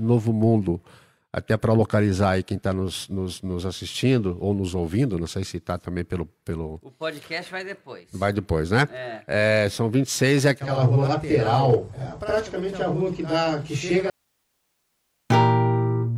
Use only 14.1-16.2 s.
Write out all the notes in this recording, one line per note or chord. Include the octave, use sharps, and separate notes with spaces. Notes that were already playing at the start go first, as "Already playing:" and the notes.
A#2 E3 G4 A#4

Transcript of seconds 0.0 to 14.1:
Novo Mundo até para localizar aí quem está nos, nos, nos, assistindo ou nos ouvindo, não sei se está também pelo, pelo. O podcast vai depois. Vai depois, né? É. É, são 26 é aquela rua lateral, é praticamente a rua que, dá, que chega